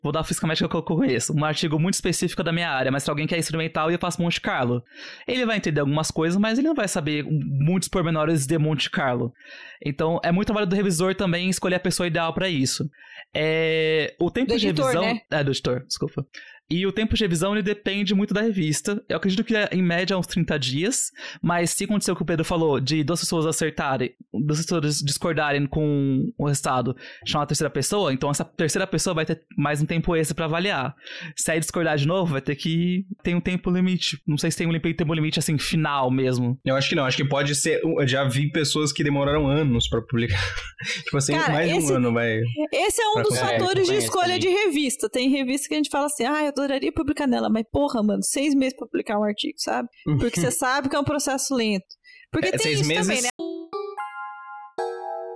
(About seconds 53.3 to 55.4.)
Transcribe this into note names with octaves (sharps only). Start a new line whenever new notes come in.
E4 F#4
G4 G#4 D6
G#5 C6 F6
F#4 A#4 E5 G5 G#5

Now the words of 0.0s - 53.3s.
Vou dar física médica que eu conheço. Um artigo muito específico da minha área, mas se alguém quer instrumental e eu faço Monte Carlo. Ele vai entender algumas coisas, mas ele não vai saber muitos pormenores de Monte Carlo. Então, é muito trabalho do revisor também escolher a pessoa ideal pra isso. É, o tempo Do de editor, revisão. né? É, do editor, desculpa. E o tempo de revisão ele depende muito da revista. Eu acredito que é, em média uns 30 dias, mas se acontecer o que o Pedro falou, de duas pessoas acertarem, duas pessoas discordarem com o resultado, chamar a terceira pessoa, então essa terceira pessoa vai ter mais um tempo extra pra avaliar. Se aí discordar de novo, vai ter que tem um tempo limite. Não sei se tem um limite- tempo limite assim final mesmo. Eu acho que não, acho que pode ser. Eu já vi pessoas que demoraram anos pra publicar. tipo assim, Cara, mais de esse- um ano vai. Esse é um dos fatores de escolha também. de revista. Tem revista que a gente fala assim, ah, eu adoraria publicar nela, mas porra, mano, seis meses pra publicar um artigo, sabe? Porque você sabe que é um processo lento. Porque É tem seis isso meses. também, né?